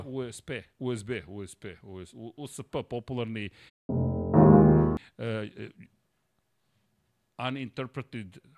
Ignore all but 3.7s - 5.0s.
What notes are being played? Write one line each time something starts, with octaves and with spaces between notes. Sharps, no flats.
F1
D#2 D#3 G#3 F4